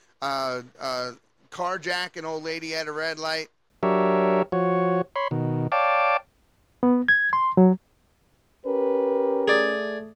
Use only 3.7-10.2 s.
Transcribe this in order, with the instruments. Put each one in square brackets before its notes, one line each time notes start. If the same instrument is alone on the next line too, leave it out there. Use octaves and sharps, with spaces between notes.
[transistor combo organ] F#3 D4 G4 A#4 C#5 E5
F3 F#4 C#5
C#5 B5 C6
B2 D#3
C#5 D5 F5 G5 A5 D6
[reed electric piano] B3
G#6
C6
F#3
[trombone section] C#4 G4 A#4 [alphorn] B4
[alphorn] A3 [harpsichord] G#4 D5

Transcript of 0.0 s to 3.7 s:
uh, uh, carjacking old lady at a red light,